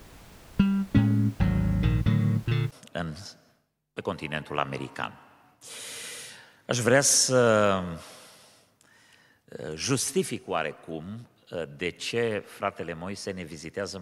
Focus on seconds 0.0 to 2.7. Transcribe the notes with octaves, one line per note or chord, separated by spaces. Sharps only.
G3
A2 G#3 C#4
G#1 D2 F#3
A#1 G#2 D#3
A2 D3 D#3 F#3
A#2 D3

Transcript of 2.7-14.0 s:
în, pe continentul american. Aș vrea să uh, justific oarecum uh, de ce fratele Moise ne vizitează